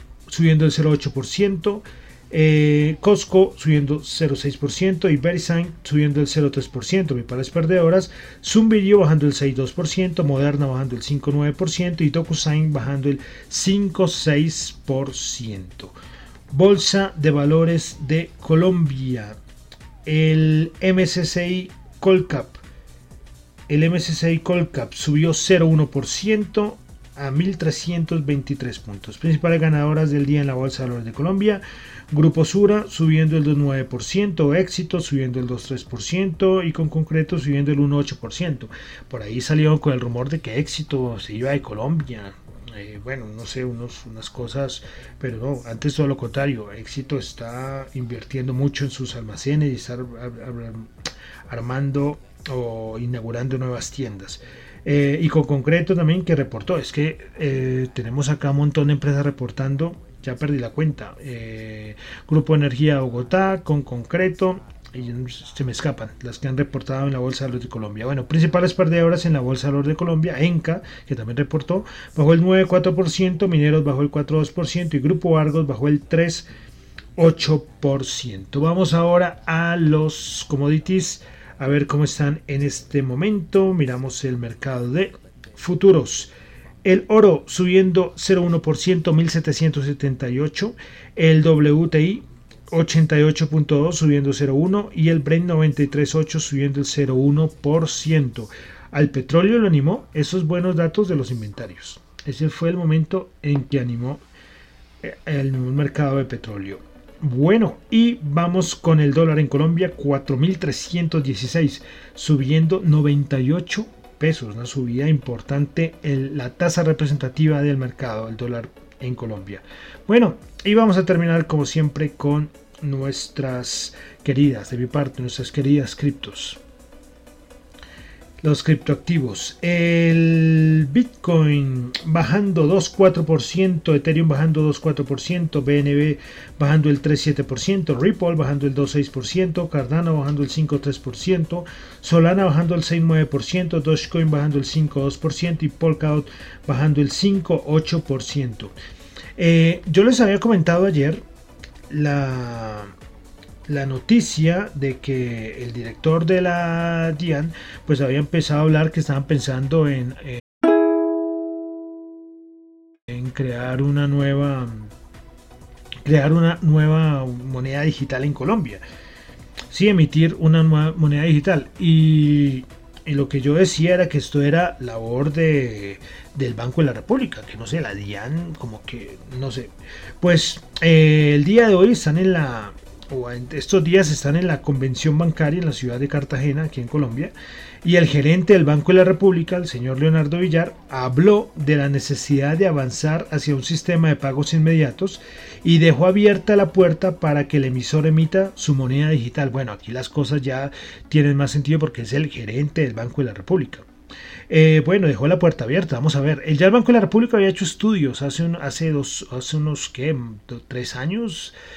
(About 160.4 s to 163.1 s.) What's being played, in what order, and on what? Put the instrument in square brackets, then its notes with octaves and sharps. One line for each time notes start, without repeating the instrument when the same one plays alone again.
[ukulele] E4 G#4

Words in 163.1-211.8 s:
crear una nueva crear una nueva moneda digital en Colombia. Sí, emitir una nueva moneda digital. Y, lo que yo decía era que esto era labor de, del Banco de la República, que no sé, la DIAN, como que, no sé. Pues eh, el día de hoy están en la, estos días están en la convención bancaria en la ciudad de Cartagena, aquí en Colombia, y el gerente del Banco de la República, el señor Leonardo Villar, habló de la necesidad de avanzar hacia un sistema de pagos inmediatos y dejó abierta la puerta para que el emisor emita su moneda digital. Bueno, aquí las cosas ya tienen más sentido porque es el gerente del Banco de la República. Eh, bueno, dejó la puerta abierta. Vamos a ver. El ya el Banco de la República había hecho estudios hace, hace, dos, hace unos, ¿qué? ¿Tres años?